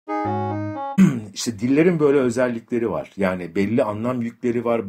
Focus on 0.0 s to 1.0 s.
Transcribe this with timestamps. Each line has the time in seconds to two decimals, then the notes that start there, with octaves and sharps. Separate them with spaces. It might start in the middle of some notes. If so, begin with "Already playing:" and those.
0.08 D#4 G#4
0.25 G#2 C#4 F#4
0.49 D#4
0.75 C#4